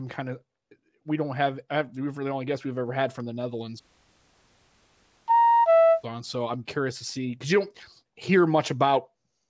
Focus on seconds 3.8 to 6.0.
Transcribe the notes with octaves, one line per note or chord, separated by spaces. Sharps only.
A#5
E5